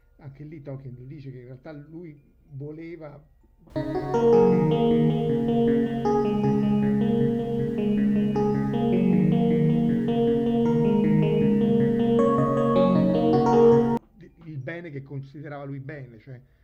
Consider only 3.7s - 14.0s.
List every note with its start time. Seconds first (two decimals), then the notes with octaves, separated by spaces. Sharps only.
3.76 C#3 D#4
3.95 C#3 F#4
4.14 A#3 A#4
4.33 F#3 G#4
4.52 D#3
4.71 A#3
4.91 D#3
5.10 A#3
5.29 C#3
5.48 A#3
5.67 C#3
5.86 A#3
6.05 C#3 G#4
6.25 G#3
6.43 C#3 G#4
6.63 G#3
6.83 C#3
7.01 A#3
7.21 C#3
7.39 A#3
7.59 C#3
7.78 G#3
7.97 C#3
8.16 G#3
8.35 C#3 G#4
8.55 C#3
8.73 A#3
8.92 F#3
9.13 D#3
9.32 A#3
9.50 D#3
9.70 A#3
9.89 C#3
10.08 A#3
10.27 C#3
10.46 A#3
10.65 D#3 A#4
10.85 G#3
11.04 D#3
11.22 G#3
11.41 C#3
11.61 A#3
11.80 C#3
11.99 A#3
12.19 C#3 C#5
12.38 C#3 D#5
12.57 A#3 C#5
12.75 F#3 C#4
12.95 C#3 D#4
13.14 A#3 D#4
13.33 C#3 F#4
13.46 A#4
13.53 A#3 G#4
13.72 C#3 A#4